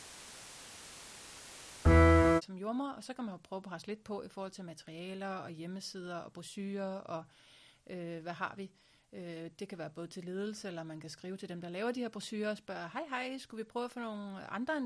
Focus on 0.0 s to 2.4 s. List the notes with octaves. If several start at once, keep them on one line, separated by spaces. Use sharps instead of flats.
E2 E3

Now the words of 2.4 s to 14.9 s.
som jommer, og så kan man jo prøve at presse lidt på i forhold til materialer og hjemmesider og brochurer og øh, hvad har vi. Øh, det kan være både til ledelse, eller man kan skrive til dem, der laver de her brochurer og spørge, hej hej, skulle vi prøve at få nogle andre end